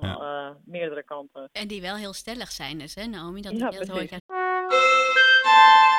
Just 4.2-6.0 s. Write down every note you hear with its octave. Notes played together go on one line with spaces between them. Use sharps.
F#4
C5 E6
G6
A5 C6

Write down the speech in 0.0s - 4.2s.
Ja. eh, meerdere kanten. En die wel heel stellig zijn dus, hè Naomi? Dat, Ja, dat hoor ik jou